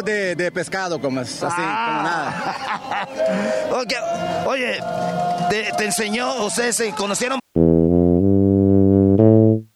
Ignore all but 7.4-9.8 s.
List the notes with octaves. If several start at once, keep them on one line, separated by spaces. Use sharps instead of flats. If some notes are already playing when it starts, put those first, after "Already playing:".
E2
F2
G2
A2